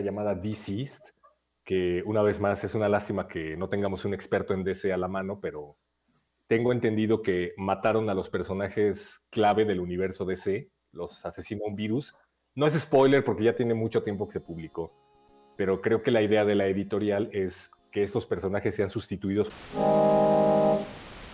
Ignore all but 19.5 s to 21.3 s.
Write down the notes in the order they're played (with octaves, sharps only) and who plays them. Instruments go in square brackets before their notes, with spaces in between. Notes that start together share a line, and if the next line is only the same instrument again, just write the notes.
[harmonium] D#3 G3 G#3 C4 G#4